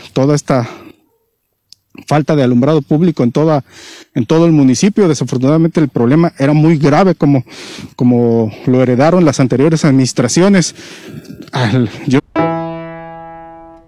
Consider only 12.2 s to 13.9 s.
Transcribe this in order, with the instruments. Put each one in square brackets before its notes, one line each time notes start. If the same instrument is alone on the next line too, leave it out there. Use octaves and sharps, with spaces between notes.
[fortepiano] E3 E4